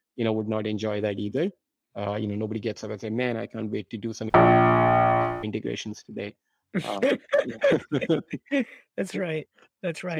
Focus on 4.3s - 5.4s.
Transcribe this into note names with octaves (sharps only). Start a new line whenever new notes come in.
A#1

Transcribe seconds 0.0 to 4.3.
you know would not enjoy that either. Uh, you know, nobody gets up and say, "Man, I can't wait to do some